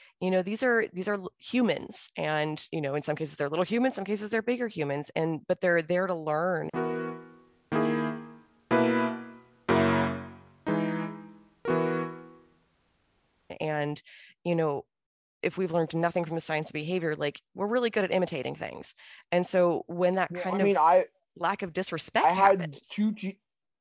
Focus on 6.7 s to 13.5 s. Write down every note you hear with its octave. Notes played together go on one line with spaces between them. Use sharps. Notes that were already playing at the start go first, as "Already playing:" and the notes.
E3 B3 F#4 A#4
D#3 A#3 E4 G#4
B2 A#3 E4 B4
F#2 C#3 F#3 A#3 E4
E3 G#3 D#4
E3 B3 F#4 A#4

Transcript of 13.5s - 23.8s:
And you know, if we've learned nothing from the science of behavior, like we're really good at imitating things. And so when that kind I mean, of I, lack of disrespect I had happens, two, te-